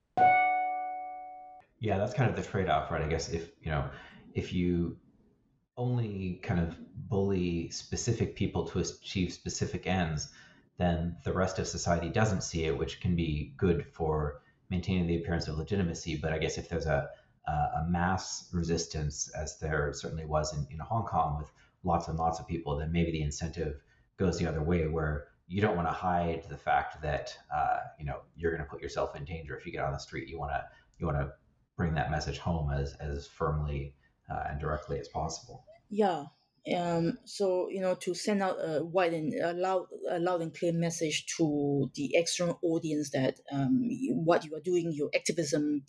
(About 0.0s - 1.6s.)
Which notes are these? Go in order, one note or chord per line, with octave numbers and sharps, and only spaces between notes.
D5 F#5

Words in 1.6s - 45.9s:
Yeah, that's kind of the trade-off, right? I guess if you know, if you only kind of bully specific people to achieve specific ends, then the rest of society doesn't see it, which can be good for maintaining the appearance of legitimacy. But I guess if there's a a mass resistance, as there certainly was in, in Hong Kong with lots and lots of people, then maybe the incentive goes the other way, where you don't want to hide the fact that uh, you know you're going to put yourself in danger if you get on the street. You want to you want to bring that message home as as firmly uh, and directly as possible. Yeah. Um, so you know to send out a wide and a loud, a loud and clear message to the external audience that um, you- what you are doing, your activism